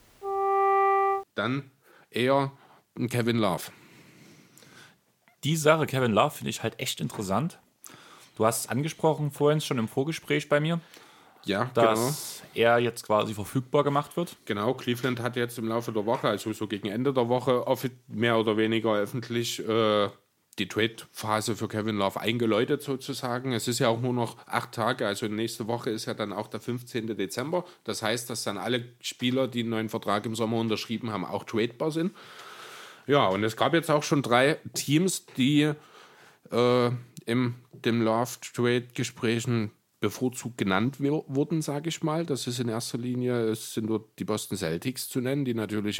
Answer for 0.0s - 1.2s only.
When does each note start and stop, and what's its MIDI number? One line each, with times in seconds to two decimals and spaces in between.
0.24 1.19 67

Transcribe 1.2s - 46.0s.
Dann eher ein Kevin Love. Die Sache, Kevin Love, finde ich halt echt interessant. Du hast es angesprochen vorhin schon im Vorgespräch bei mir, Ja, dass er jetzt quasi verfügbar gemacht wird. Genau, Cleveland hat jetzt im Laufe der Woche, also so gegen Ende der Woche, mehr oder weniger öffentlich äh, die Trade-Phase für Kevin Love eingeläutet sozusagen. Es ist ja auch nur noch acht Tage, also nächste Woche ist ja dann auch der 15. Dezember. Das heißt, dass dann alle Spieler, die einen neuen Vertrag im Sommer unterschrieben haben, auch tradebar sind. Ja, und es gab jetzt auch schon drei Teams, die äh, im dem Love-Trade-Gesprächen bevorzugt genannt wurden, sage ich mal. Das ist in erster Linie, es sind dort die Boston Celtics zu nennen, die natürlich